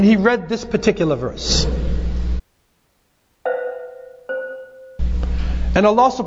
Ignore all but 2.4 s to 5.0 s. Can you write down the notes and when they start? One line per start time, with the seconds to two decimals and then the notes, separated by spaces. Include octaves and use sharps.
3.45 B4 C5 E5 F5
4.29 C5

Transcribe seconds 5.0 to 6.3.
And Allah subhanahu